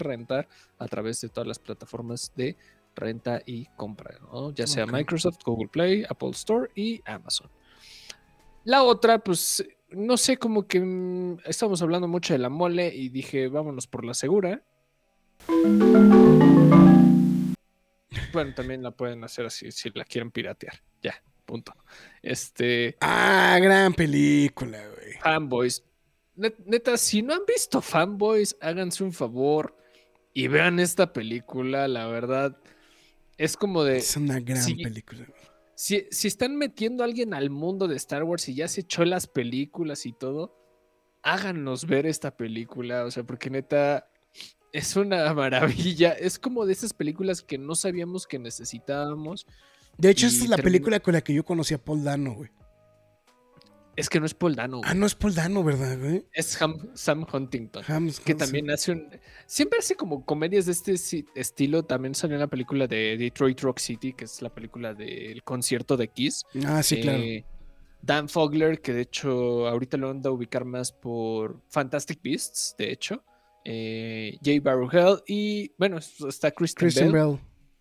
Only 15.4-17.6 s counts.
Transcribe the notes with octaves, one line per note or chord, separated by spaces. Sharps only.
E4 B4
G#3
B3 F#4 A4
G#3
B3 F#4 A4
D#3
F#3 C#4 E4
D#3
F#3 C#4 E4
B3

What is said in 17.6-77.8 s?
Bueno, también la pueden hacer así si la quieren piratear. Ya, punto. Este, Ah, gran película, güey. fanboys. Net- Neta, si no han visto fanboys, háganse un favor y vean esta película. La verdad, es como de. Es una gran sí. película. Si, si están metiendo a alguien al mundo de Star Wars y ya se echó las películas y todo, háganos ver esta película. O sea, porque neta es una maravilla. Es como de esas películas que no sabíamos que necesitábamos. De hecho, esta es la película con la que yo conocí a Paul Dano, güey. Es que no es Paul Dano, güey. Ah, no es Paul Dano, ¿verdad, güey? es Ham- Sam Huntington. Que también hace un. Siempre hace como comedias de este estilo. También salió en la película de Detroit Rock City, que es la película del concierto de Kiss. Ah, sí, claro. Eh, Dan Fogler, que de hecho ahorita lo anda a ubicar más por Fantastic Beasts, de hecho. Eh, Jay Baruchel y bueno, está Kristen, Christian Bell, Bell.